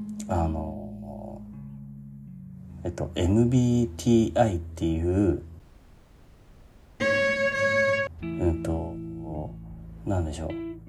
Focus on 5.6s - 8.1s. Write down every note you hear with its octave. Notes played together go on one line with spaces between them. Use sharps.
C#5
C#5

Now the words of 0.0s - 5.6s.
あの えっと、MBTI っていう、